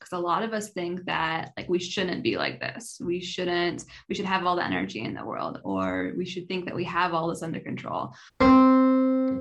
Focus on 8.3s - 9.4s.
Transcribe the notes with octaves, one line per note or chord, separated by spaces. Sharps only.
C4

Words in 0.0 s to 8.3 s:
Because a lot of us think that like we shouldn't be like this. We shouldn't we should have all the energy in the world or we should think that we have all this under control.